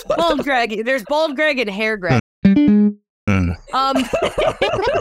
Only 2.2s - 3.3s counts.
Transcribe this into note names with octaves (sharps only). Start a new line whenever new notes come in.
G3
D4
G#3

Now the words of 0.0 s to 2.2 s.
Bald Greg. There's bald Greg and hair Greg.